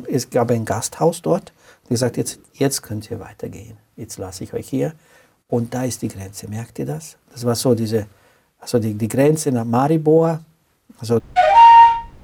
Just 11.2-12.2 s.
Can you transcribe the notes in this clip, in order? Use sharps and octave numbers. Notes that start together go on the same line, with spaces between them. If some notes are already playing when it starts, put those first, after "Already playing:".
F#5
D#5
G5
A#5